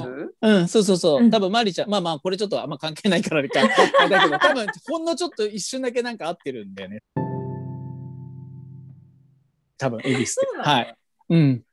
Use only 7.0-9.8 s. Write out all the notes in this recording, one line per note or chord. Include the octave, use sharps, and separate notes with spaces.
G2 C3 D#3 F3 A5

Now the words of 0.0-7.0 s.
んうん、そうそうそうう。ん多分、マリちゃん、まあまあ、これちょっとあんま関係ないから あれか。あれだけど、多分、ほんのちょっと一瞬だけなんか合ってるんだよね。